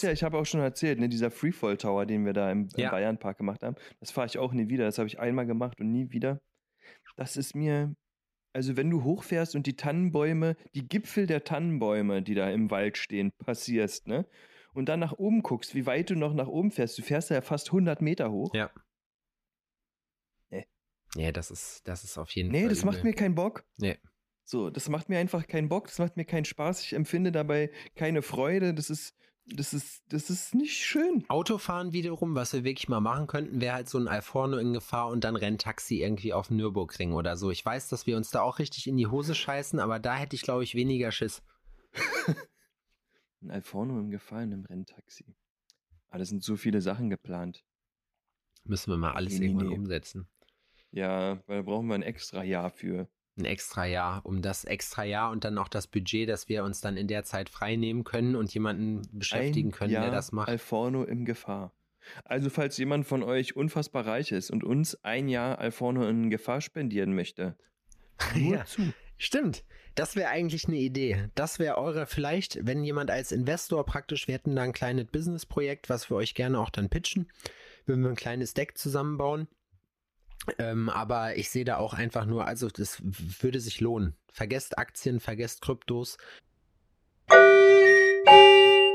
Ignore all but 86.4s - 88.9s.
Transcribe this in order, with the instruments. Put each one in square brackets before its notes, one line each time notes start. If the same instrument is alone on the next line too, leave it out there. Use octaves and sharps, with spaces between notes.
[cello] G4 [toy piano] C5 E5 D6
[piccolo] A#6
[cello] G4 [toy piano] C#5 G#5 [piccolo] F7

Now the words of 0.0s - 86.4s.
ist ja, ich habe auch schon erzählt, ne, dieser Freefall Tower, den wir da im, im ja. Bayern Park gemacht haben, das fahre ich auch nie wieder. Das habe ich einmal gemacht und nie wieder. Das ist mir, also wenn du hochfährst und die Tannenbäume, die Gipfel der Tannenbäume, die da im Wald stehen, passierst, ne? Und dann nach oben guckst, wie weit du noch nach oben fährst. Du fährst ja fast 100 Meter hoch. Ja. Nee. Nee, das ist, das ist auf jeden nee, Fall. Nee, das macht mir keinen Bock. Nee. So, das macht mir einfach keinen Bock, das macht mir keinen Spaß, ich empfinde dabei keine Freude, das ist, das ist, das ist nicht schön. Autofahren wiederum, was wir wirklich mal machen könnten, wäre halt so ein Alforno in Gefahr und dann Renntaxi irgendwie auf dem Nürburgring oder so. Ich weiß, dass wir uns da auch richtig in die Hose scheißen, aber da hätte ich, glaube ich, weniger Schiss. ein Alforno in Gefahr in einem Renntaxi. Aber da sind so viele Sachen geplant. Müssen wir mal alles nee, irgendwann nee. umsetzen. Ja, weil da brauchen wir ein extra Jahr für ein extra Jahr, um das extra Jahr und dann auch das Budget, dass wir uns dann in der Zeit frei nehmen können und jemanden beschäftigen können, Jahr der das macht. Alforno im Gefahr. Also falls jemand von euch unfassbar reich ist und uns ein Jahr Alforno in Gefahr spendieren möchte, nur ja, zu. Stimmt. Das wäre eigentlich eine Idee. Das wäre eure vielleicht, wenn jemand als Investor praktisch, wir hätten da ein kleines Businessprojekt, was wir euch gerne auch dann pitchen, würden wir ein kleines Deck zusammenbauen ähm, aber ich sehe da auch einfach nur, also das würde sich lohnen. Vergesst Aktien, vergesst Kryptos,